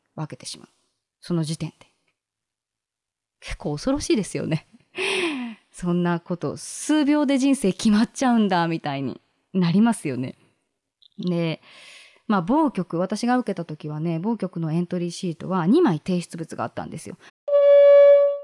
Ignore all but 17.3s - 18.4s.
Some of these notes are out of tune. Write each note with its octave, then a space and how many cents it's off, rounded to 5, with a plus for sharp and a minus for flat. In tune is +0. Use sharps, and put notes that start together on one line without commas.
C#5 +45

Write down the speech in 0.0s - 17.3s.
分けてしまう。その時点で。結構恐ろしいですよね。そんなこと、数秒で人生決まっちゃうんだ、みたいになりますよね。で、まあ、某局、私が受けた時はね、某局のエントリーシートは2枚提出物があったんですよ。